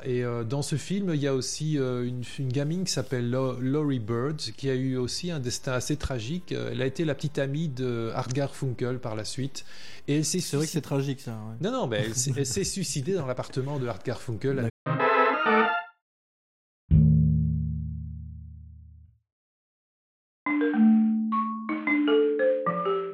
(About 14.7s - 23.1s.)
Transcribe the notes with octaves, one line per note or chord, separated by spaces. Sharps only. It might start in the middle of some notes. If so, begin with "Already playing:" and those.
C3 D#3
C4 G#4 A4 B4 E5
D#4 F6
A3 D#4 A4 A#4 F#5 D6
F5 A5
D#2 A2
D4
A#4
A3
C#6
D#4
D4
A4
C5
F3
G4